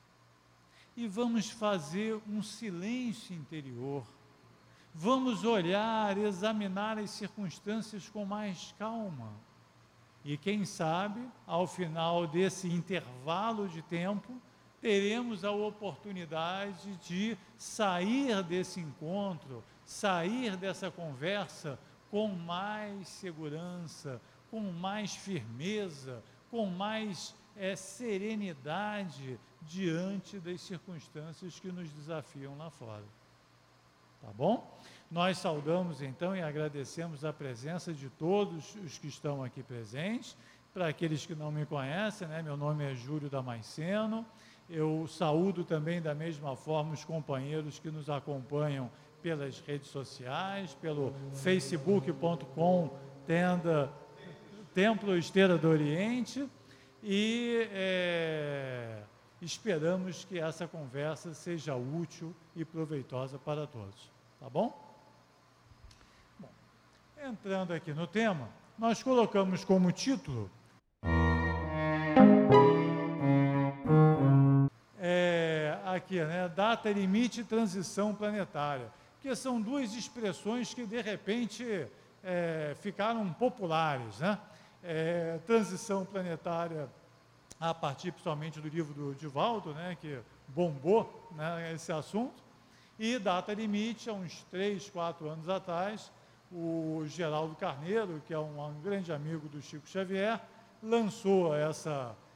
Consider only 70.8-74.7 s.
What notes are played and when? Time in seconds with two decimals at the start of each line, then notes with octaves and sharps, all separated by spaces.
71.04 E2 A#4
71.62 D#3 D#4
72.16 G#3 C4
72.50 C3 E3 D4 G#4 B5
73.20 C#3
73.87 D#3
74.20 C#3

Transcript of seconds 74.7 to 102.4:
é, aqui, né, data limite transição planetária, que são duas expressões que de repente é, ficaram populares, né? É, transição planetária a partir principalmente do livro do Divaldo, né, que bombou né, esse assunto, e data limite, há uns três, quatro anos atrás, o Geraldo Carneiro, que é um grande amigo do Chico Xavier, lançou essa,